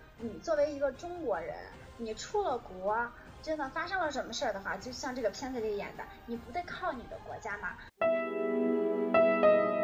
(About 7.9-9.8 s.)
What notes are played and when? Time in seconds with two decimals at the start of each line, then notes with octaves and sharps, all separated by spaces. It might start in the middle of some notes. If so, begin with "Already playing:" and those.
8.01 G3 B3 E4 G#4 E5
9.14 E5
9.43 D#5